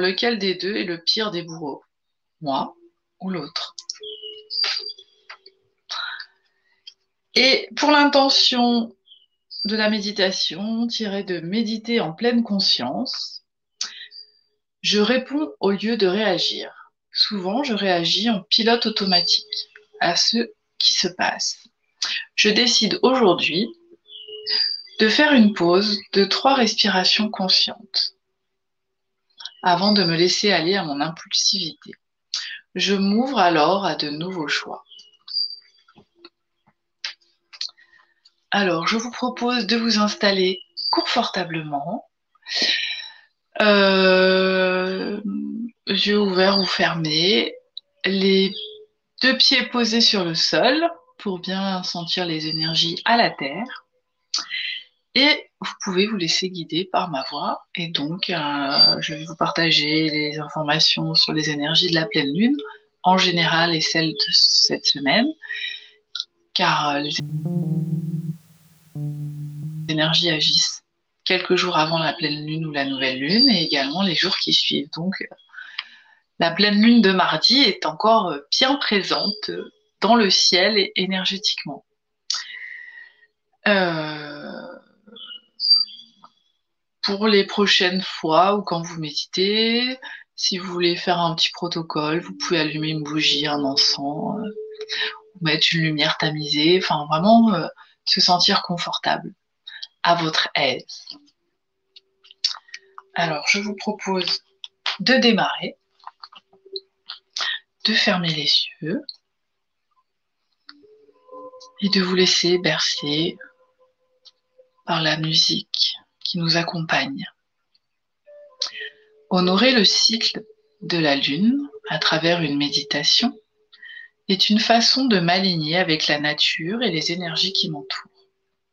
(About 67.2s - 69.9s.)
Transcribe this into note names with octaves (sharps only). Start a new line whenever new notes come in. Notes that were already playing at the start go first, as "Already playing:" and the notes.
Already playing: D3
D#3
F3
D#3
D3
D#3